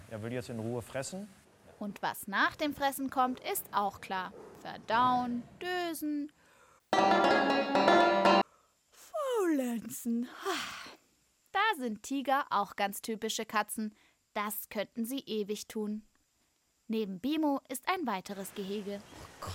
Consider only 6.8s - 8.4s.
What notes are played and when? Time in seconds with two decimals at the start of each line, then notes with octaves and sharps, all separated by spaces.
6.93 G4
6.99 G3
7.11 F4
7.24 C#4
7.31 G#4
7.50 C#4
7.75 G3
7.88 F4
8.00 G3
8.25 G3 F4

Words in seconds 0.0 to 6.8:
Er will jetzt in Ruhe fressen. Und was nach dem Fressen kommt, ist auch klar. Verdauen, dösen,